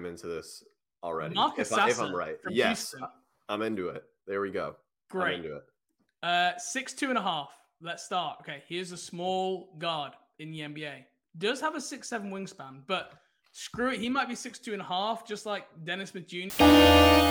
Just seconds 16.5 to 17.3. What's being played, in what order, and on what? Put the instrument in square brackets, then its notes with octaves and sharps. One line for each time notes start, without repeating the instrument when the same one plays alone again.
[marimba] E2 [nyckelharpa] D4 [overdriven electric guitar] D#4 [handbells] B4 F5 G#5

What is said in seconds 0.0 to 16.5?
into this already. Marcus if, I, if I'm right. Yes, Houston. I'm into it. There we go. Great. I'm into it. Uh, six two and a half. Let's start. Okay, here's a small guard in the NBA. Does have a six seven wingspan, but screw it. He might be six two and a half, just like Dennis Smith Jr.